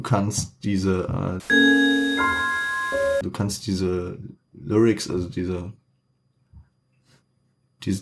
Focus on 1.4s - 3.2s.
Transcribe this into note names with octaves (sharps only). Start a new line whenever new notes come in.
A#3 C#4 A4 G#6
C6 F6 C7
C#5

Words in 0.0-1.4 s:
kannst diese, äh,